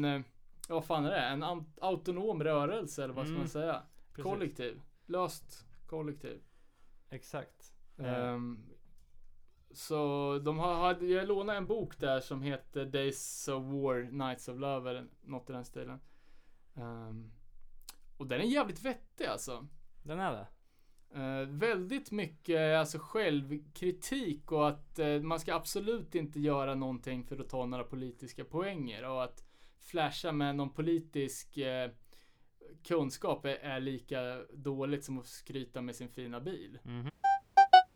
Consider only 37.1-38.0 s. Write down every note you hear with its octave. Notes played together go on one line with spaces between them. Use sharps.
G5
G5
F#5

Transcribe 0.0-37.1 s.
uh, vad fan är det? En autonom rörelse eller vad ska Mm, man säga? precis. Kollektiv. Löst kollektiv. Exakt. Ehm, så de har, hade, jag lånade en bok där som heter Days of War, Nights of Love eller något i den stilen. Ehm, och den är jävligt vettig alltså. Den är det. Eh, väldigt mycket alltså självkritik och att eh, man ska absolut inte göra någonting för att ta några politiska poänger och att flasha med någon politisk eh, kunskap är, är lika dåligt som att skryta med sin fina bil.